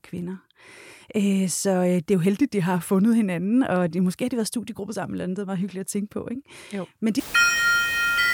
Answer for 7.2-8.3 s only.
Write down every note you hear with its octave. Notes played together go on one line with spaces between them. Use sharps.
F6 A#6 D#7
F6 B6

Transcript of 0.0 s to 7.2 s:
kvinder. Øh, så øh, det er jo heldigt, de har fundet hinanden, og de, måske har de været studiegruppe sammen eller andet, det var hyggeligt at tænke på. Ikke? Jo. Men de